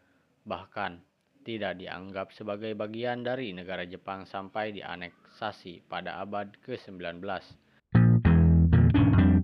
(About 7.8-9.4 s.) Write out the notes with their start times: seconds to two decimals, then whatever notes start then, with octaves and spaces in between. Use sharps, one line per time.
7.95 A#2 F3
8.25 E2 E3 G#3
8.72 E2 G2 A#2 D3
8.94 E1 G#2 C#4 D4
9.18 F2 G3 C4 D4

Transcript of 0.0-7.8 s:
bahkan tidak dianggap sebagai bagian dari negara Jepang sampai dianeksasi pada abad ke-19.